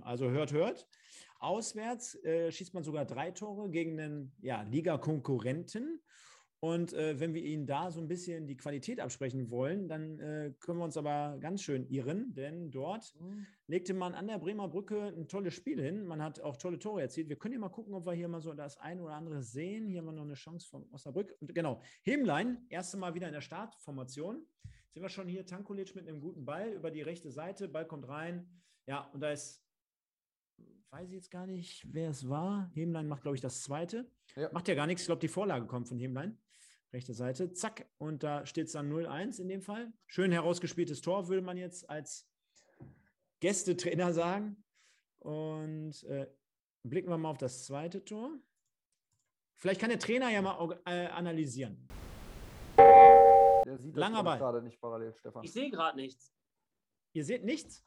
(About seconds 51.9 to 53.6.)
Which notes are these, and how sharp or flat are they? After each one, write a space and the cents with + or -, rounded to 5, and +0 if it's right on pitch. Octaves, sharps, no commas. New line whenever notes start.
A#4 +0 C#5 +0 G5 +0